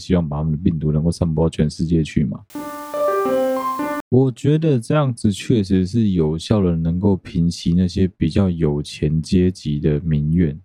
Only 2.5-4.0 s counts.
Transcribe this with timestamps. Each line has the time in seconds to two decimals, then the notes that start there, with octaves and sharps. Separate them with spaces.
2.55 D4
2.94 D5
3.08 G4
3.25 C4
3.57 C6
3.79 D4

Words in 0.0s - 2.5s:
希望把我们的病毒能够散播到全世界去嘛。